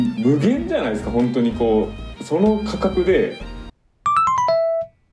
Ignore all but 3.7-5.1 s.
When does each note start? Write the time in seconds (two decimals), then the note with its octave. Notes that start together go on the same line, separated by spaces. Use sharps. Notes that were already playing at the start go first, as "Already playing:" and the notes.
4.06 D6
4.17 E6
4.27 C6
4.38 B5
4.48 E5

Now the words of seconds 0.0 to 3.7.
無無限じゃないですか本当にこう。その価格で